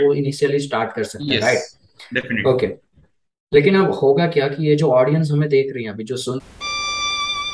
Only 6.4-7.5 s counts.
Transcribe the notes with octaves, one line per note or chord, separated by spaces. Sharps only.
D6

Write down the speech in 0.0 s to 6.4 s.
तो वो इनिशियली स्टार्ट कर सकते हैं राइट ओके लेकिन अब होगा क्या कि ये जो ऑडियंस हमें देख रही है अभी जो सुन